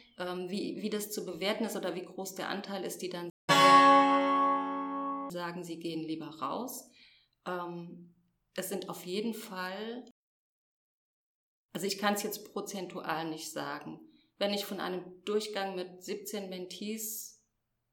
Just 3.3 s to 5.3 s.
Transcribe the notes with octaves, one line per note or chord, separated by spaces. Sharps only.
F#3 A3 C#4